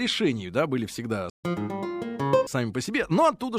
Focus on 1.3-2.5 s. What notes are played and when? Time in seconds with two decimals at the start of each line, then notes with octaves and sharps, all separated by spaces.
1.45 F3
1.57 G#2
1.70 G3
1.83 F4
2.02 A#3
2.19 C#3
2.33 C5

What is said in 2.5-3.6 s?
сами по себе, но оттуда